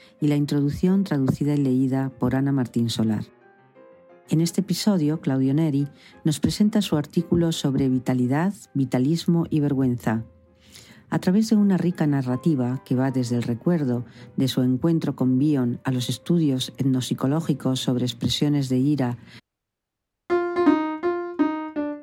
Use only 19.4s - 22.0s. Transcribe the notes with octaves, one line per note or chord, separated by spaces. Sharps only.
F4
F4
D#4
F4
D#4
D4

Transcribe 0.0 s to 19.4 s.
y la introducción traducida y leída por Ana Martín Solar. En este episodio, Claudio Neri nos presenta su artículo sobre vitalidad, vitalismo y vergüenza. A través de una rica narrativa que va desde el recuerdo de su encuentro con Bion a los estudios etnopsicológicos sobre expresiones de ira